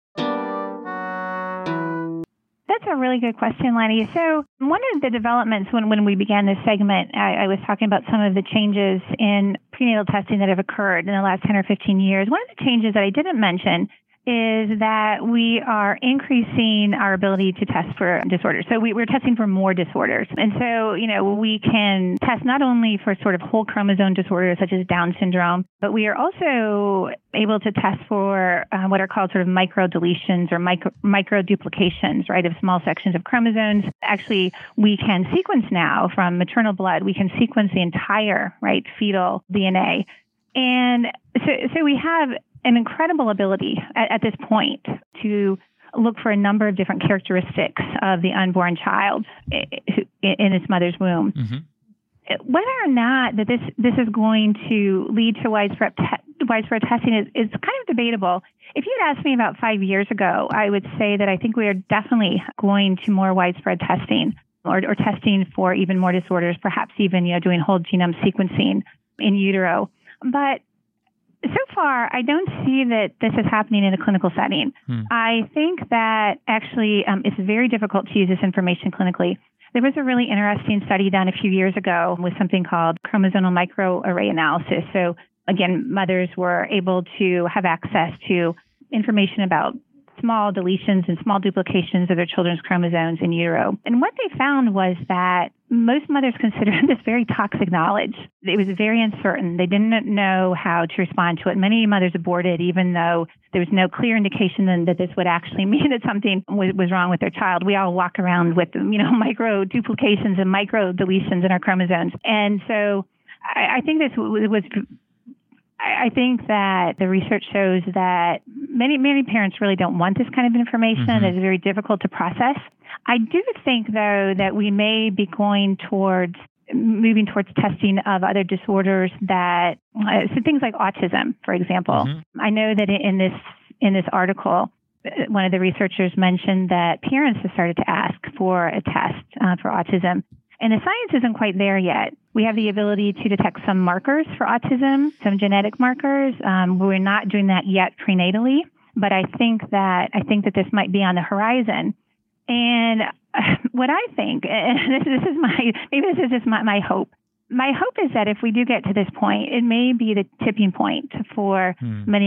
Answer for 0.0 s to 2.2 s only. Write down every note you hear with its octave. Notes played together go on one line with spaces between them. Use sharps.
G3 A#3 B3 D4 D5
F#3 F#4
E3 B4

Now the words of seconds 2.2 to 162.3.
That's a really good question, Lenny. So, one of the developments when, when we began this segment, I, I, was talking about some of the changes in prenatal testing that have occurred in the last 10 or 15 years. One of the changes that I didn't mention is that we are increasing our ability to test for disorders. So we, are testing for more disorders. And so, you know, we can test not only for sort of whole chromosome disorders such as Down syndrome, but we are also able to test for uh, what are called sort of micro deletions or micro, micro duplications, right, of small sections of chromosomes. Actually, we can sequence now from maternal blood, we can sequence the entire, right, fetal DNA. And so, so we have an incredible ability at, at this point to look for a number of different characteristics of the unborn child in its mother's womb. Mm-hmm. Whether or not that this this is going to lead to widespread te- widespread testing is, is kind of debatable. If you'd asked me about five years ago, I would say that I think we are definitely going to more widespread testing or, or testing for even more disorders, perhaps even you know doing whole genome sequencing in utero. But so far, I don't see that this is happening in a clinical setting. Hmm. I think that actually um, it's very difficult to use this information clinically. There was a really interesting study done a few years ago with something called chromosomal microarray analysis. So, again, mothers were able to have access to information about small deletions and small duplications of their children's chromosomes in utero. And what they found was that most mothers considered this very toxic knowledge. It was very uncertain. They didn't know how to respond to it. Many mothers aborted, even though there was no clear indication that this would actually mean that something was, wrong with their child. We all walk around with, you know, micro duplications and micro deletions in our chromosomes. And so I, I think this was I think that the research shows that many many parents really don't want this kind of information. Mm-hmm. It's very difficult to process. I do think though that we may be going towards moving towards testing of other disorders that uh, so things like autism, for example. Mm-hmm. I know that in this in this article, uh, one of the researchers mentioned that parents have started to ask for a test uh, for autism. And the science isn't quite there yet. We have the ability to detect some markers for autism, some genetic markers. Um, we're not doing that yet prenatally, but I think that I think that this might be on the horizon. And what I think, and this, this is my maybe this is just my, my hope. My hope is that if we do get to this point, it may be the tipping point for hmm. many